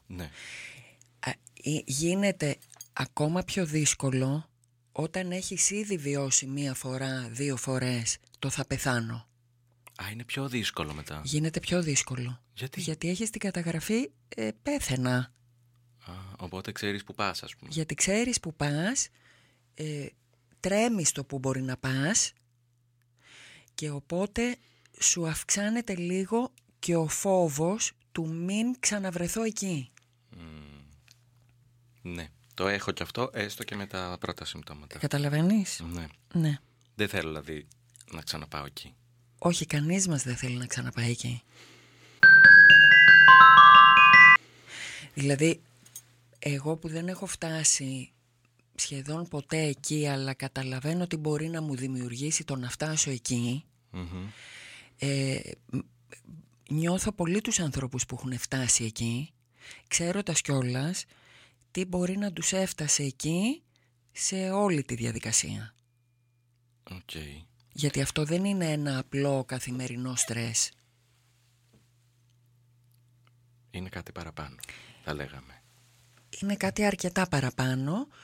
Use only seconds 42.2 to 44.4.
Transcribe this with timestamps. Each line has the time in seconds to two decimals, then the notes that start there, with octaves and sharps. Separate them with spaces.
42.23 G6
42.44 G#6
42.70 F7
42.91 B6
43.08 G6
43.28 C6
43.40 E6
43.57 D6
43.75 F7
43.97 D#7
44.13 B6